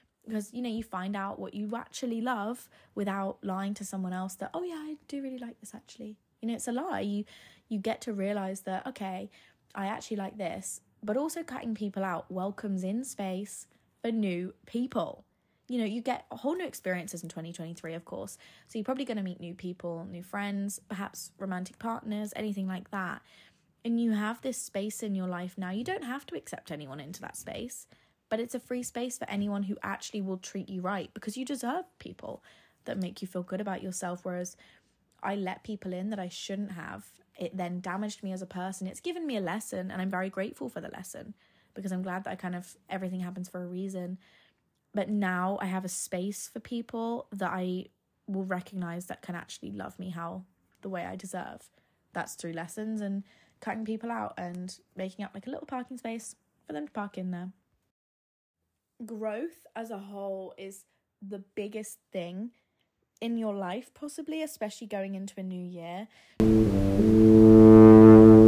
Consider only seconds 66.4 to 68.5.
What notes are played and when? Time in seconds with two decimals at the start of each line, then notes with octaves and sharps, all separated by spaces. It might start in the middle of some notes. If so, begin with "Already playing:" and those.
Already playing: A2
66.66 G2
66.99 A2